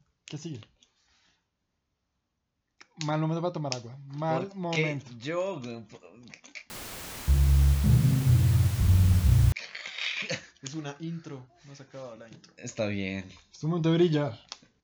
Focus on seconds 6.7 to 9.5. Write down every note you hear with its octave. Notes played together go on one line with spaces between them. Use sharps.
C#2
G#2 B2 D#3 G#3
A2 C3 G#3 C4
F2 G#2 B2
D1 G#1 F#2 E3
C2 G2 B2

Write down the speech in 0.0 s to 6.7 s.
qué sigue? Mal momento para tomar agua. Mal ¿Por momento. qué yo?